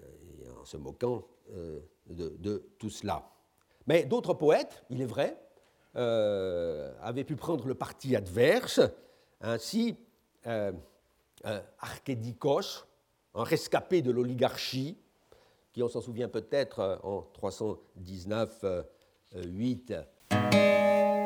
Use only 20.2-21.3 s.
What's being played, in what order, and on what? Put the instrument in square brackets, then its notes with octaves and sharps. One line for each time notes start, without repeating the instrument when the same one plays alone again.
[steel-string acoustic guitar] G#2 B2
[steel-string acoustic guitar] G#3 [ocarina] D5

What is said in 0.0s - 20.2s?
en se moquant euh, de, tout cela. Mais d'autres poètes, il est vrai, euh, avaient pu prendre le parti adverse. Ainsi, Archédicos, un rescapé de l'oligarchie, qui, on s'en souvient peut-être, en 319-8,